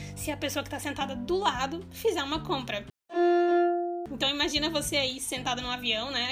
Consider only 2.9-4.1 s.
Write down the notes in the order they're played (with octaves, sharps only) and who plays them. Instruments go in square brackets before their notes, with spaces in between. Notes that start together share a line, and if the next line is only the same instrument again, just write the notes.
[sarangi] F4